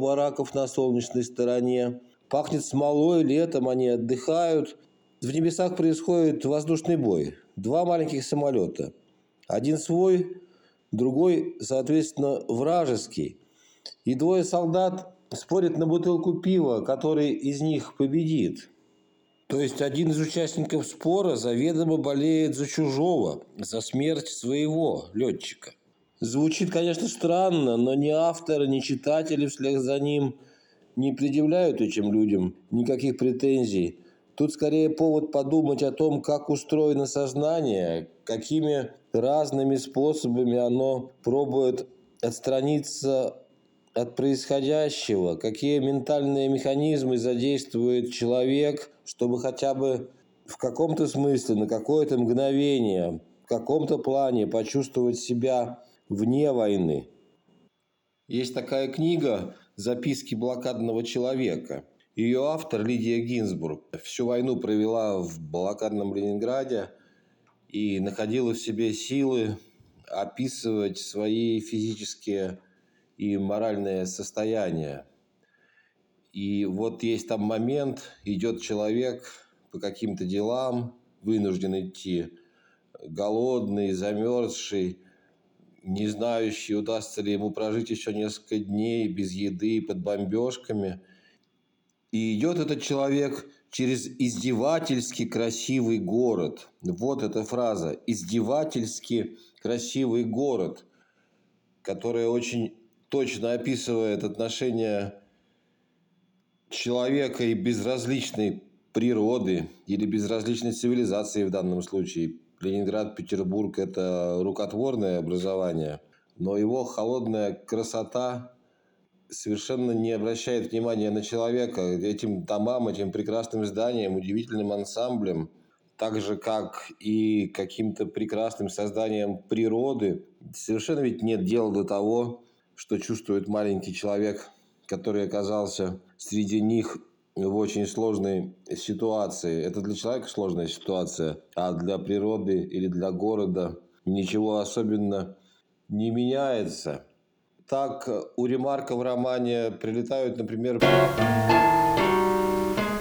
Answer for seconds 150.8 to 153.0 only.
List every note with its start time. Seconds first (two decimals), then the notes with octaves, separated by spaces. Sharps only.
150.81 C#3 F#3 F4 C5 C#5 E5
151.18 A2 A#3
151.49 A2 D#3 G#5 A5
151.97 G3 D#4 F#4
152.77 G#3 G#4